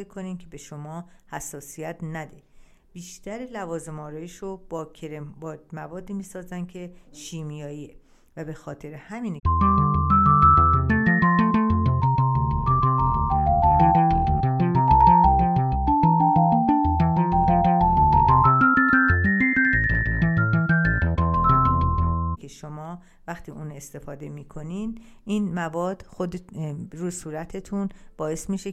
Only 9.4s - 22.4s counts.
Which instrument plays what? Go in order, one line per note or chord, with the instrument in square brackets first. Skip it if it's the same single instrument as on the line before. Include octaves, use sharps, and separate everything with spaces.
[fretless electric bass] E2 [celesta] C6
[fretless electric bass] G3 [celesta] D6
[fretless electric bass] D3
E2
[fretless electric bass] G3 [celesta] E6
[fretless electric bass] D3 [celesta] D6
[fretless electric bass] E2 [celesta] E6
[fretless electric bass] E2
C3
[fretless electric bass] A3 [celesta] A6
[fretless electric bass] F3 [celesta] A#6
[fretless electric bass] F3 [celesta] C6
[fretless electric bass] A3
A3
F2
C3
[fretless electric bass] C3 [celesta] A#5
[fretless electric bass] C3 [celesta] C6
[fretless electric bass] D2
E1
[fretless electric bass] C3 [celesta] D6
[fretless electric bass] C3 [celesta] C6
[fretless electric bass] E1 [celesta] A#5
[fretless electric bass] D2
[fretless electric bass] D2 [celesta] G5
[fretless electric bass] E1 [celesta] F5
[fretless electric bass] D2 [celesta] A5
[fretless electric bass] E3 [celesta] G5
[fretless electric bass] E3 [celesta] G5
[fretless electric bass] E1
D2
C3
F3
[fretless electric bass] C3 [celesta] A#5
[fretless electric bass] C2 [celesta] A5
[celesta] A#5
[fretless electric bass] F3
[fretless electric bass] C2 [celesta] G5
[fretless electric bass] F3
C3
C2
[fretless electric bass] D4 [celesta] A5
[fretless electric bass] E3 [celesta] A#5
[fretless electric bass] D4 [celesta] G5
[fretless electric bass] E3 [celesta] F5
[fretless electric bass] A#3 [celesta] G5
[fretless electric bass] D4 [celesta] A5
[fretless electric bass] E2
E3
[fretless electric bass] F3 [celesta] A#5
[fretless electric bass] E1 [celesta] G5
[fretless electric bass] F3 [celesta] F5
[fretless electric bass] F3 [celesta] G5
[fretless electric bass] E1 [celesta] A5
[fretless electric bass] D2 [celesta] A5
[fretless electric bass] E1 [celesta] A#5
[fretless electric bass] C3 [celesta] C6
[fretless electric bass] C3 [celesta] E6
[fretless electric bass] C4 [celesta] F6
[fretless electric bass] C4 [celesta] A6
[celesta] F6
[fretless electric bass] C4 [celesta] G6
[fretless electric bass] F2 [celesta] A6
[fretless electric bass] G3 [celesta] A#6
[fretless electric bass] C4 [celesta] C7
[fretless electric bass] C4 [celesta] G6
[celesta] A6
[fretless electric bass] A1 [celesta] A#6
[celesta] A6
[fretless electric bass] A1
[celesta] A6
[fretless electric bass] A1
E3
[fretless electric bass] A2 [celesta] F6
[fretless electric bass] E3
[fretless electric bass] E3 [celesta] G6
[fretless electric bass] A1 [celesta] A6
[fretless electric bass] E2
[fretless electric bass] E2 [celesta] C6
[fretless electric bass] E1 [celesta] C6
[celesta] E6
[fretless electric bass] C3
[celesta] E6
[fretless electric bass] E2 [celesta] C6
[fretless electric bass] E1
E2